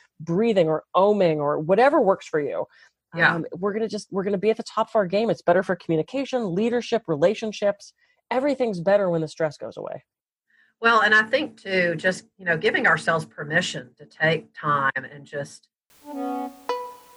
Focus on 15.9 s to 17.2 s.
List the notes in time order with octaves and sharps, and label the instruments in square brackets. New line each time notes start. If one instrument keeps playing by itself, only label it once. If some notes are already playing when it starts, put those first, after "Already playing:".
[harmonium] D4
B3 C#4
[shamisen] B4